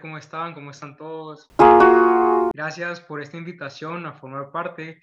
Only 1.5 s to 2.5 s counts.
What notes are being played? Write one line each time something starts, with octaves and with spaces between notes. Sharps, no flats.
A#3 F4 G#4
F#4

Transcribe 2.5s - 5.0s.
Gracias por esta invitación a formar parte.